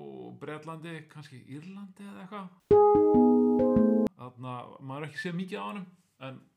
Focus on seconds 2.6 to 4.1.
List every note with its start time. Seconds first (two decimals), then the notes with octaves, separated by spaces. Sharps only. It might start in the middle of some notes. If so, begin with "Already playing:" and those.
2.71 G#4
2.95 D#4
3.14 B3
3.59 C5
3.76 A3